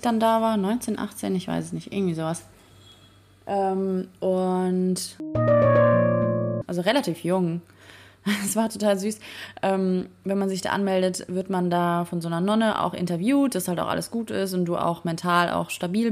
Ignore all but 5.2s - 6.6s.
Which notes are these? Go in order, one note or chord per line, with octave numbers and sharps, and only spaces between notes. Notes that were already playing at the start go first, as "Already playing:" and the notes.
Already playing: D#4
A#2 D#5
D5
A#2 C#5
C5 D5
F3
A3